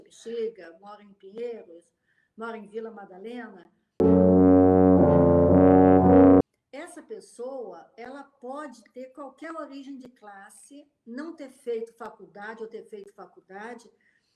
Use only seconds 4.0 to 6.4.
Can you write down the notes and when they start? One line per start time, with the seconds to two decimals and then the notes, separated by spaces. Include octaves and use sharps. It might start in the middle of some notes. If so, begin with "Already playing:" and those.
Already playing: F#2 F#3 A3 C#4 F#4 A4
4.97 F2 D3 F3 A3 D4
5.49 F#2
6.01 F#2 C#3 F#3 B3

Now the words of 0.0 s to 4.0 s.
Bexiga, mora em Pinheiros, mora em Vila Madalena,